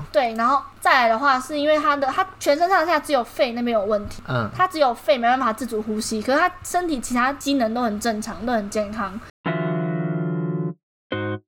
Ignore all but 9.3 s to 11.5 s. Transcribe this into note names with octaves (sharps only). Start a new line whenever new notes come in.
D3 E3 F#3 F4 F#4 E5
G#2 D#4 F#4 C5